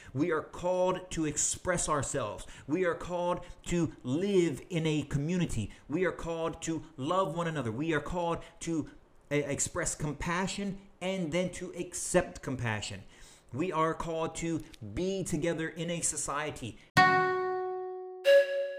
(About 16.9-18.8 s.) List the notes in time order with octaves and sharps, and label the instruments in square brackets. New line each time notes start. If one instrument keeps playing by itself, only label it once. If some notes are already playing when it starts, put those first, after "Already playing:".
[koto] F#4
[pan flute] C#5